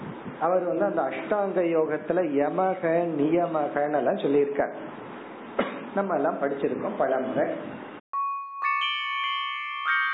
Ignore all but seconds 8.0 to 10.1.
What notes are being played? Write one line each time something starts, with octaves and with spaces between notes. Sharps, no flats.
C#6
C#6 D6 A6 C#7 E7
D7 F#7 G7
C7 D7 F#7
D#6 F6 G6 A#6 C#7